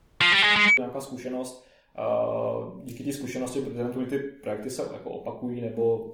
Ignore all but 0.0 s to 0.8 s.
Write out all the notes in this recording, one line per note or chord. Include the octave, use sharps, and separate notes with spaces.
F3
G3
G#3
G#3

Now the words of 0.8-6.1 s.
nějaká zkušenost. Uh, díky té zkušenosti, protože ty projekty se jako opakují, nebo